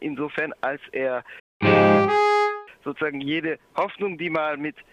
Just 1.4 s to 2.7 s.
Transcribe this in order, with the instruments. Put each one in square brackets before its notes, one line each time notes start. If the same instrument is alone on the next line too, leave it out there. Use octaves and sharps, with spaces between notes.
[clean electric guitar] G#2 F3 G#3 [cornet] G4
[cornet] G#4